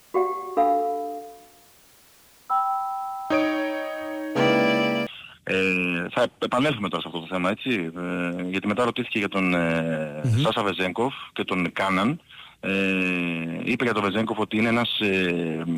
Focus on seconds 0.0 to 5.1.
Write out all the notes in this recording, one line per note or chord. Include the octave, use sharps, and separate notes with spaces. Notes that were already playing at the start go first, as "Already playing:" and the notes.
F#4 G4 D5 F#5
D4 A4 F5 F#5 B5 E6
G5 B5 E6
D#4 C#5 D#6 C#7 D7
C#3 G#3 A#3 E4 B4 D5 G5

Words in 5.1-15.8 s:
Ε, θα επανέλθουμε τώρα σε αυτό το θέμα, έτσι, ε, γιατί μετά ρωτήθηκε για τον ε, Σάσα Βεζέγκοφ και τον Κάναν. Ε, είπε για τον Βεζέγκοφ ότι είναι ένας, ε,